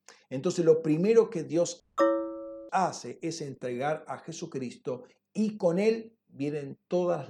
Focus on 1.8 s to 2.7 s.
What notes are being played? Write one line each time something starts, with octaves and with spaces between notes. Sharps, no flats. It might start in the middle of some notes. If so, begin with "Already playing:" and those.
E4 C#5 D6 E6